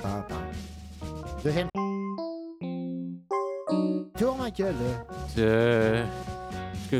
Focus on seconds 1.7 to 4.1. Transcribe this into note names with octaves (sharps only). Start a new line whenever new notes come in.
G3 G4 C6
E4
F3 C4
G4 C#5 C6
F#3 D4 D#4 C#5 D#5